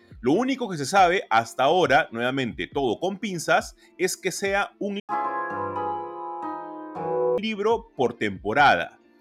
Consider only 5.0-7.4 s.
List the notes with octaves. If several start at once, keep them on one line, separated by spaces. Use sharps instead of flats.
C#4 E4 F4 G#4
C5
G2 G3
G#4 B5
D#4
F#2 E3 F#3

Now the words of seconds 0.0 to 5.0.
Lo único que se sabe hasta ahora, nuevamente todo con pinzas, es que sea un